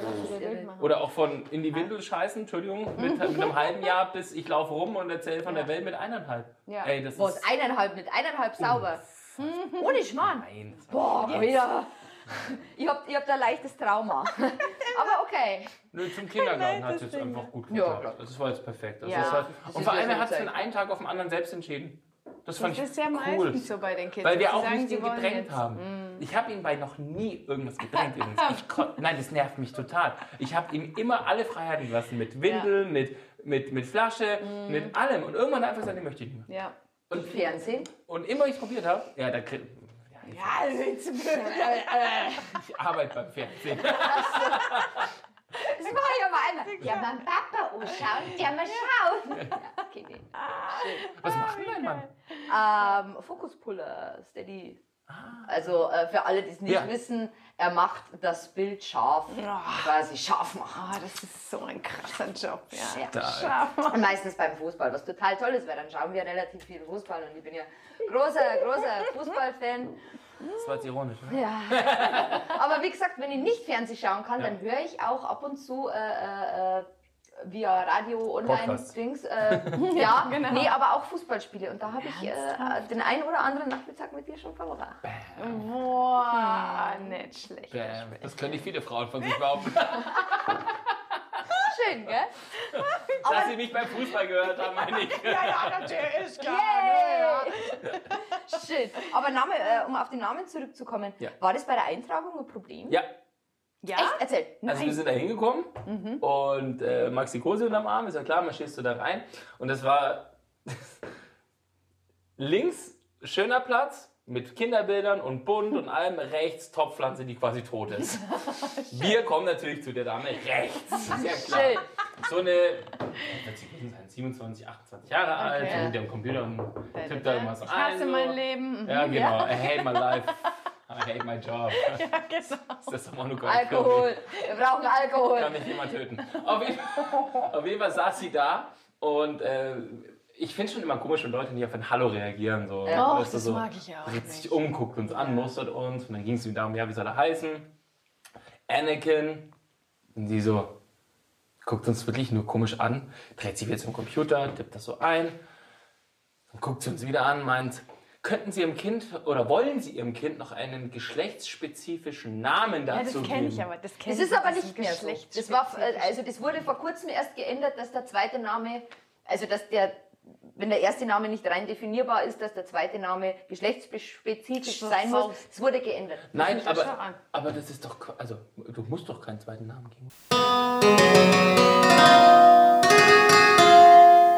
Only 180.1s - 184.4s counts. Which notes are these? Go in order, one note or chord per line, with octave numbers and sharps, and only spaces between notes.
B3
G#3
F#3
F#3
F#3
B3
F#4
F4
D#4
F4
F#4
G#4
F#4
G#4
F#4 G#4
F4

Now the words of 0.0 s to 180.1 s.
Was wir irre. Oder auch von in die Windel scheißen, Entschuldigung, mit, mit einem halben Jahr bis ich laufe rum und erzähle von der Welt mit eineinhalb. Ja. Ey, das Was, ist. eineinhalb mit eineinhalb sauber. Ohne Schmarrn. Nein, das Boah, wieder. Ich hab, ich hab da ein leichtes Trauma. Aber okay. Nö, zum Kindergarten hat es das jetzt Ding, einfach gut Ja, geklappt. klar. Also das war jetzt perfekt. Also Ja. das war, Das und vor ja allem, er hat es von einem Tag auf den anderen selbst entschieden. Das fand Das ich ist ja cool. meistens so bei den Kids. Weil wir auch sagen, nicht ihn gedrängt jetzt. haben. Ich habe ihn bei noch nie irgendwas gedrängt Nein, das nervt mich total. Ich habe ihm immer alle Freiheiten gelassen. Mit Windeln, mit, mit, mit Flasche, mit allem. Und irgendwann einfach gesagt, ich möchte ich nicht mehr. Ja. Und Fernsehen? Und immer ich probiert habe, ja, da ja, ich, Ja, also jetzt ich arbeite beim Fernsehen. Das war ja mal einmal. Ja, beim Papa anschauen, der mal schauen. Ja, okay, nee. Was macht denn dein Mann? Ähm, Fokuspuller, Steady. Also äh, für alle, die es nicht Ja. wissen, er macht das Bild scharf, quasi scharf machen. Ah, das ist so ein krasser Job. Ja. Ja. Scharf. Und meistens beim Fußball, was total toll ist, weil dann schauen wir relativ viel Fußball und ich bin ja großer, großer Fußballfan. das war jetzt ironisch. Ne? Ja. Aber wie gesagt, wenn ich nicht Fernsehen schauen kann, dann höre ich auch ab und zu äh, äh, äh, via Radio online. Dings. Äh, ja, genau. nee, aber auch Fußballspiele. Und da habe ich äh, den einen oder anderen Nachmittag mit dir schon verloren. Boah, nicht schlecht. Bäm. Das können nicht viele Frauen von sich behaupten. Schön, gell? Dass sie mich beim Fußball gehört haben, meine ich. Ja, ja, natürlich, klar. Yay! Shit. Aber Name, äh, um auf den Namen zurückzukommen, Ja. war das bei der Eintragung ein Problem? Ja, Ja? Echt? Erzähl. Also wir sind da hingekommen und äh, Maxi Kose unterm Arm, ist ja klar, marschierst du da rein. Und das war links schöner Platz mit Kinderbildern und bunt und allem, rechts Topfpflanze, die quasi tot ist. wir kommen natürlich zu der Dame rechts, ist ja klar. Schön. So eine, sie sein, 27, 28 Jahre alt, Okay. und die am Computer und tippt da irgendwas Ich ein. hasse so. mein Leben. Mhm. Ja, genau. I hate my life. I hate my job. Ja, genau. Das ist doch Monogon. Alkohol. Wir brauchen Alkohol. Kann mich jemand töten. Auf jeden, auf jeden Fall saß sie da und äh, ich finde es schon immer komisch, wenn Leute nicht auf ein Hallo reagieren. So, Ja. Och, das so, mag ich auch Dreht nicht. sich um, guckt uns an, mustert uns und dann ging es ihm darum, ja, wie soll er heißen? Anakin. Und sie so, guckt uns wirklich nur komisch an, dreht sich wieder zum Computer, tippt das so ein, dann guckt sie uns wieder an, meint, Könnten Sie Ihrem Kind oder wollen Sie Ihrem Kind noch einen geschlechtsspezifischen Namen Ja, dazu das kenne ich geben? aber. Das, kenn Das ich, ist aber das nicht mehr so. Das, war, also das wurde vor kurzem erst geändert, dass der zweite Name, also dass der, wenn der erste Name nicht rein definierbar ist, dass der zweite Name geschlechtsspezifisch So sein muss. Das wurde geändert. Nein, das aber, aber das ist doch, also du musst doch keinen zweiten Namen geben,